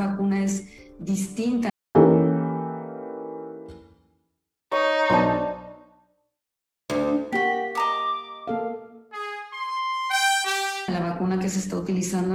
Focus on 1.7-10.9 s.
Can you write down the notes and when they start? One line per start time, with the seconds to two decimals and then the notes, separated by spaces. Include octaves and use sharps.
1.95 E3 A#3 C#4 D#4 G4 A4
4.72 D#4 C#5 D#6
5.10 B1 D4 C5 A5
6.90 D2
7.32 A#3 F#4 G4 G5 B6
7.75 D#5 A#5 D6 D#6
8.47 A#3 A4 F5
9.13 G#4
9.53 C6
10.11 G5
10.45 G4